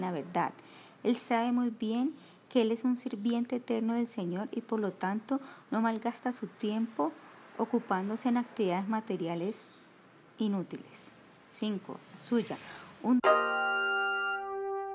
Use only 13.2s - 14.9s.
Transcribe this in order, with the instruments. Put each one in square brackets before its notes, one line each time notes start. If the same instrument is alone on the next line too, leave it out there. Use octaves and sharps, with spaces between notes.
[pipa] F3 A#3 D#5 [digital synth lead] G4 [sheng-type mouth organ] F6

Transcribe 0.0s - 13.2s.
la verdad. Él sabe muy bien que Él es un sirviente eterno del Señor y por lo tanto no malgasta su tiempo ocupándose en actividades materiales inútiles. 5. Suya. Un